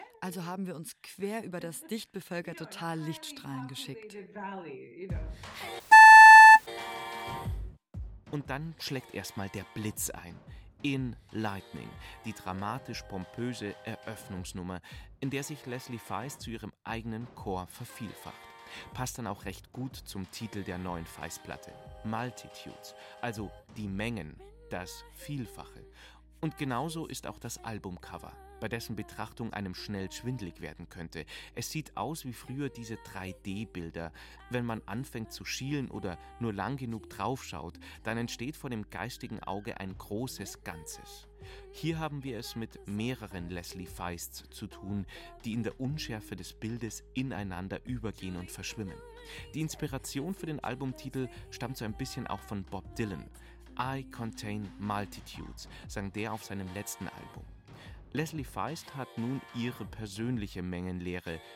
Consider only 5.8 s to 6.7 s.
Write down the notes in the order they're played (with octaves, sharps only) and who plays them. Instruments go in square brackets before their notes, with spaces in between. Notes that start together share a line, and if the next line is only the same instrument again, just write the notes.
[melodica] A5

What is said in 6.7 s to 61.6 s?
Und dann schlägt erstmal der Blitz ein. In Lightning, die dramatisch pompöse Eröffnungsnummer, in der sich Leslie Feist zu ihrem eigenen Chor vervielfacht. Passt dann auch recht gut zum Titel der neuen Feist-Platte. Multitudes, also die Mengen, das Vielfache. Und genauso ist auch das Albumcover bei dessen Betrachtung einem schnell schwindlig werden könnte. Es sieht aus wie früher diese 3D-Bilder. Wenn man anfängt zu schielen oder nur lang genug draufschaut, dann entsteht vor dem geistigen Auge ein großes Ganzes. Hier haben wir es mit mehreren Leslie Feists zu tun, die in der Unschärfe des Bildes ineinander übergehen und verschwimmen. Die Inspiration für den Albumtitel stammt so ein bisschen auch von Bob Dylan. I Contain Multitudes, sang der auf seinem letzten Album. Leslie Feist hat nun ihre persönliche Mengenlehre